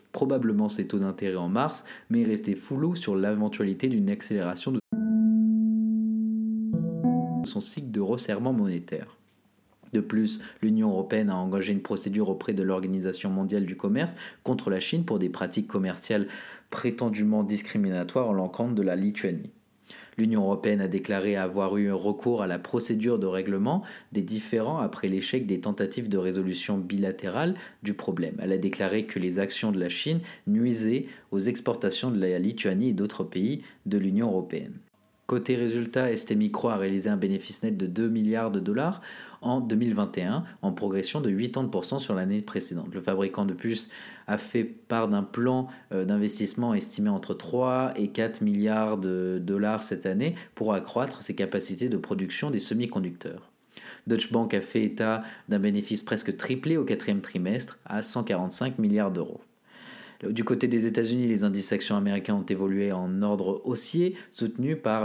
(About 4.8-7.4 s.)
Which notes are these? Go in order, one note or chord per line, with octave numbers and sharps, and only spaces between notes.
A3
E3
B3